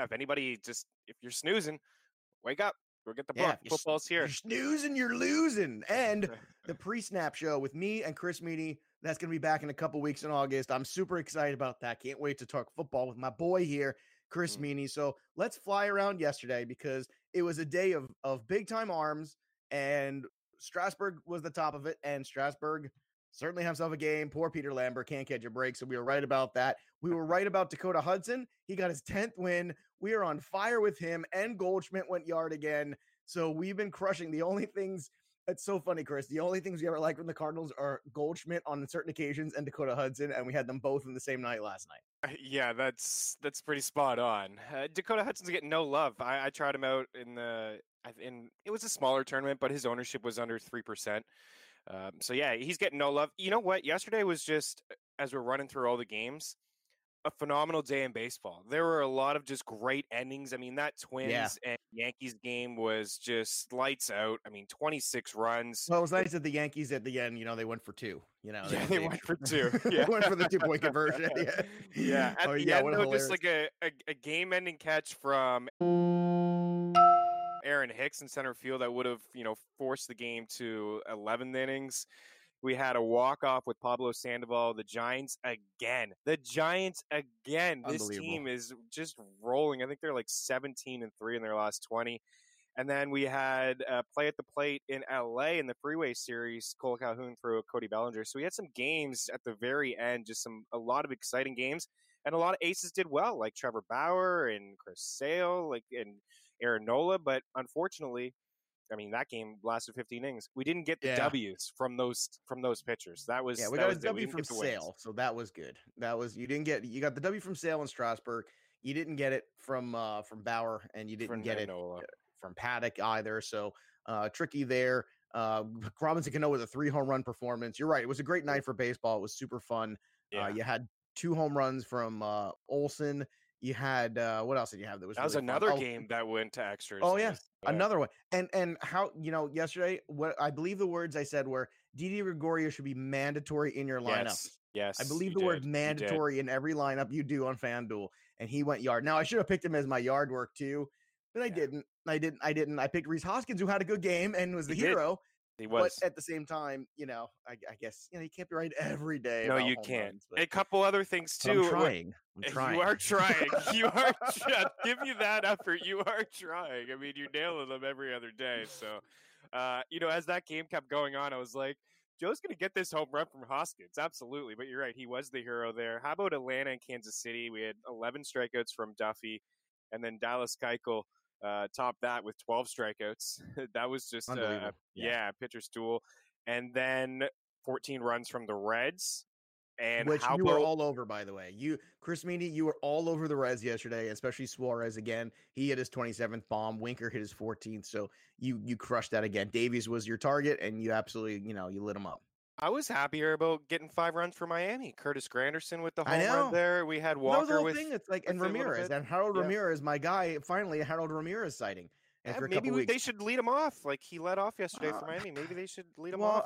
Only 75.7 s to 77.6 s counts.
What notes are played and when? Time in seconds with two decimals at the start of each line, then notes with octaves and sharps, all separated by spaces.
75.81 F3
76.95 F5 E6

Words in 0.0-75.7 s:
If anybody just if you're snoozing, wake up. Go get the book. Football's here. You're snoozing, you're losing. And the pre-snap show with me and Chris Meaney. That's going to be back in a couple weeks in August. I'm super excited about that. Can't wait to talk football with my boy here, Chris Mm. Meaney. So let's fly around yesterday because it was a day of of big time arms, and Strasburg was the top of it, and Strasburg certainly himself a game. Poor Peter Lambert can't catch a break, so we were right about that. We were right about Dakota Hudson. He got his tenth win. We are on fire with him, and Goldschmidt went yard again. So we've been crushing. The only things it's so funny, Chris. The only things we ever like from the Cardinals are Goldschmidt on certain occasions and Dakota Hudson, and we had them both in the same night last night. Yeah, that's that's pretty spot on. Uh, Dakota Hudson's getting no love. I, I tried him out in the in it was a smaller tournament, but his ownership was under three percent. Um, so yeah, he's getting no love. You know what? Yesterday was just as we're running through all the games, a phenomenal day in baseball. There were a lot of just great endings. I mean, that Twins and Yankees game was just lights out. I mean, twenty six runs. Well, it was nice that the Yankees at the end, you know, they went for two. You know, Yeah, they went for two. they Yeah. went for the two point conversion. Yeah, Yeah, at Oh, the yeah, end, though, just like a, a, a game-ending catch from